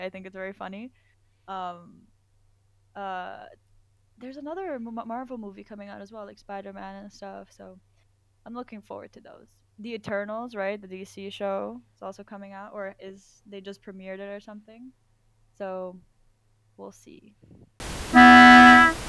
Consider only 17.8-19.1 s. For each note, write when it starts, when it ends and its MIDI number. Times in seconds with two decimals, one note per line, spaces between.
18.15 18.82 59
18.15 18.87 64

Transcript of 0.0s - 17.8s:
I think it's very funny. Um, uh, there's another Marvel movie coming out as well, like Spider Man and stuff. So I'm looking forward to those. The Eternals, right? The DC show is also coming out, or is they just premiered it or something? So we'll see.